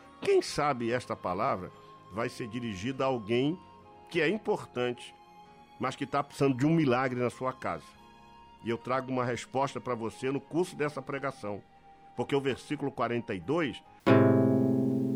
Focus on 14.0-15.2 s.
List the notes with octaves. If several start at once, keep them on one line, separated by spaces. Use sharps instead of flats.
A2 C3 G#3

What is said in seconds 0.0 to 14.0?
Quem sabe esta palavra vai ser dirigida a alguém que é importante, mas que está precisando de um milagre na sua casa. E eu trago uma resposta para você no curso dessa pregação. Porque o versículo 42